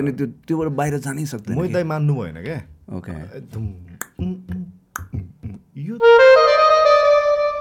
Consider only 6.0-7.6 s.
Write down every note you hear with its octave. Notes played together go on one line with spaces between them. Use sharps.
A#4
C5
D#5
D5
D#5
D#5
D5
D5
D5